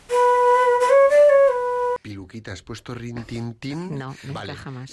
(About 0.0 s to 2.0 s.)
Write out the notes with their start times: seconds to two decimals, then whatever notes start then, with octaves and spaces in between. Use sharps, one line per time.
0.11 B4
0.80 B4
0.90 C#5
1.09 D5
1.29 C#5
1.48 B4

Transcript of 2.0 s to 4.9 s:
Piluquita, ¿has puesto rintintín? No, nunca Vale, jamás.